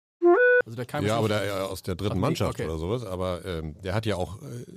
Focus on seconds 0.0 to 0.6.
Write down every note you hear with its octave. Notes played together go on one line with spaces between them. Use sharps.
F4
B4